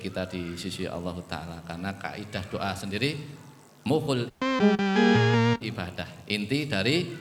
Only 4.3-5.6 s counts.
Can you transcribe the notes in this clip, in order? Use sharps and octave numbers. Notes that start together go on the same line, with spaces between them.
C4
G3 G#3
G3
A#3 G#4
A#2
A#3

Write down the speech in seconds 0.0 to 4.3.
kita di sisi Allah taala. Karena kaidah doa sendiri muhul